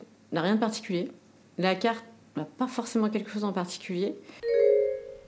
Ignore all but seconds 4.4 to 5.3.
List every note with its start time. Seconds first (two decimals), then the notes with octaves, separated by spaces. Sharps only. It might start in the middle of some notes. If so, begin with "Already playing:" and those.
4.43 A#4
4.48 C#5
4.54 G#4
4.60 C5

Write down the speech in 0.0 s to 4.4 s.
n'a rien de particulier. La carte n'a pas forcément quelque chose en particulier.